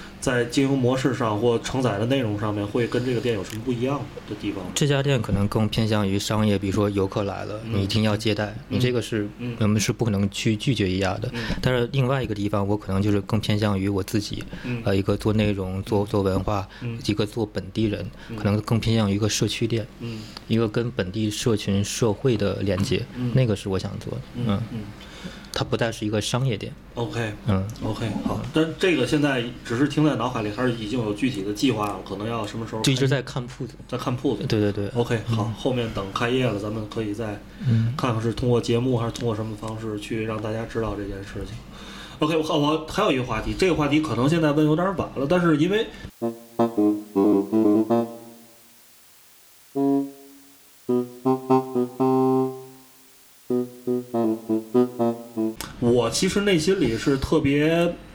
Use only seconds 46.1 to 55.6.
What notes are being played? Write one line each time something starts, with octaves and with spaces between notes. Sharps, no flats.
A#2
A#2
G#2
G2
G#2
G2
A2
G#2
A2
A#2
C#3
B2
C3
C3
B2
C3
B2
B2
A#2
A2
A2
B2
A#2
A2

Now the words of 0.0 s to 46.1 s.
在经营模式上或承载的内容上面，会跟这个店有什么不一样的地方？这家店可能更偏向于商业，比如说游客来了，你一定要接待，你这个是嗯我们是不可能去拒绝一样的。但是另外一个地方，我可能就是更偏向于我自己，嗯呃，一个做内容、做做文化，嗯一个做本地人，可能更偏向于一个社区店，嗯一个跟本地社群社会的连接，那个是我想做的。嗯，嗯它不再是一个商业店。，OK 嗯，OK，好，但这个现在只是听在脑海里，还是已经有具体的计划了？可能要什么时候？就一直在看铺子。在看铺子。对对对。OK，好，后面等开业了，咱们可以再嗯看看是通过节目还是通过什么方式去让大家知道这件事情。OK，我我还有一个话题，这个话题可能现在问有点晚了，但是因为